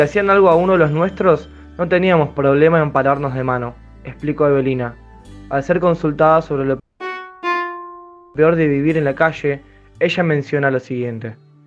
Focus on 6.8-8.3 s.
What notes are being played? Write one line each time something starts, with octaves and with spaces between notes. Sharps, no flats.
F#4
F4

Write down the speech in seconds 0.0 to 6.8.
hacían algo a uno de los nuestros, no teníamos problema en pararnos de mano, explicó Evelina. Al ser consultada sobre lo